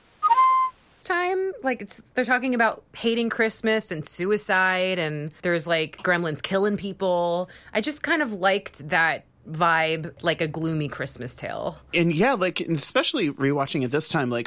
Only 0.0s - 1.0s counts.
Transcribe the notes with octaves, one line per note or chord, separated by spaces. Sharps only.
D#6
A#5
C6